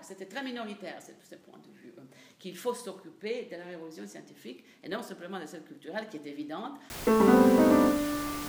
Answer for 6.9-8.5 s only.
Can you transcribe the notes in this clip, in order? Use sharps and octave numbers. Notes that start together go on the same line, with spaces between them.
A3
G3
B3
C4
D#4
D4